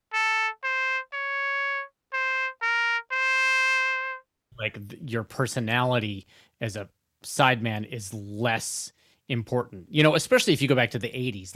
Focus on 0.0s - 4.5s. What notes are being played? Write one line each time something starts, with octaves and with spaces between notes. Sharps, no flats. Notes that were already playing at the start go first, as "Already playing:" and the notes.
A4
C5
C#5
C5
A#4
C5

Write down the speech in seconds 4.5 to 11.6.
like your personality as a sideman is less important. You know, especially if you go back to the 80s.